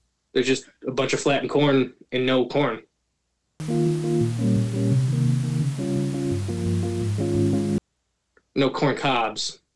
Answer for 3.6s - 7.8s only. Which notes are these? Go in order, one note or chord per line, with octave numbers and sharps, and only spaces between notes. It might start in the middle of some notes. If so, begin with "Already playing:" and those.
Already playing: D#3
A#3 F4
D#3
A#3 F4
A#2
G3 A#3 C#4
A#2
G3 A#3 C#4
C3
D#3 A#3
C3
D#3 A#3
C#3
G3 C#4 F4
C#3
G3 C#4 F4
G2
F3 A#3 F4
G2
F3 A#3 F4
G#2
D#3 G#3 C#4 F4
G#2
D#3 G#3 C#4 F4